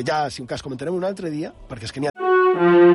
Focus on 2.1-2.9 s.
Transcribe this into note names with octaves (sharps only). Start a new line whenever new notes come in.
F#4
F3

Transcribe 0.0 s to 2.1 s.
ja, si un cas, comentarem un altre dia, perquè és que n'hi